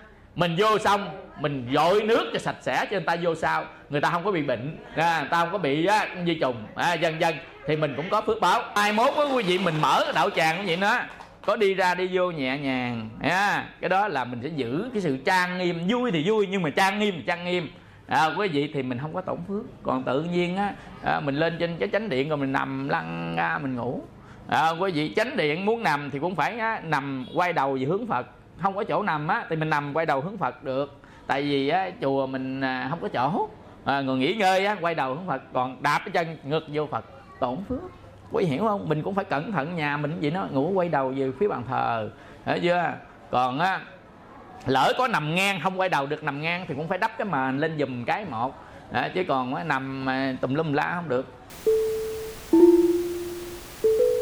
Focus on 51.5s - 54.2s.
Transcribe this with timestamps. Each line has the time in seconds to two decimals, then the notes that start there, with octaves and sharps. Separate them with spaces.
51.66 A4
52.53 E4
52.60 F4
53.84 A4
53.99 B4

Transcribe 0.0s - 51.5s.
Mình vô xong mình dội nước cho sạch sẽ cho người ta vô sau. Người ta không có bị bệnh à, người ta không có bị á, di trùng à, dần dần thì mình cũng có phước báo. Ai mốt với quý vị mình mở cái đạo tràng cũng vậy nữa có đi ra đi vô nhẹ nhàng à, cái đó là mình sẽ giữ cái sự trang nghiêm. Vui thì vui nhưng mà trang nghiêm thì trang nghiêm à, quý vị thì mình không có tổn phước. Còn tự nhiên á à, mình lên trên cái chánh điện rồi mình nằm lăn ra mình ngủ. À, quý vị chánh điện muốn nằm thì cũng phải á, nằm quay đầu về hướng phật. Không có chỗ nằm á thì mình nằm quay đầu hướng phật được. Tại vì á, chùa mình à, không có chỗ. À, người nghỉ ngơi á, quay đầu hướng phật còn đạp cái chân ngược vô phật tổn phước. Quý hiểu không? Mình cũng phải cẩn thận nhà mình gì nó ngủ quay đầu về phía bàn thờ. Hiểu chưa? Còn á lỡ có nằm ngang không quay đầu được nằm ngang thì cũng phải đắp cái mền lên dùm cái một. À, chứ còn nằm à, tùm lum la không được.